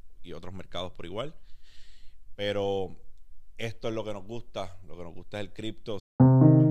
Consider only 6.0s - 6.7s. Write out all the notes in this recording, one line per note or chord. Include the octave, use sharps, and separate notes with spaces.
C3
D#3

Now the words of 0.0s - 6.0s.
y otros mercados por igual. Pero esto es lo que nos gusta, lo que nos gusta es el cripto.